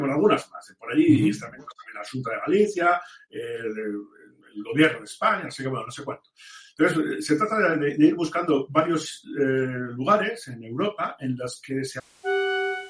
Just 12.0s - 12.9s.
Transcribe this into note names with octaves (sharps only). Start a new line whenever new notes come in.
G4 F#5